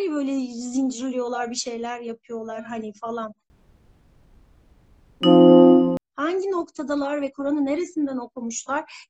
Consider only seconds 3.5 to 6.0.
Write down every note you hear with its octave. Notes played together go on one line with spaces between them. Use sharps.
F3 C4 D#4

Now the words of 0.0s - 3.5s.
ya böyle zincirliyorlar bir şeyler yapıyorlar hani falan.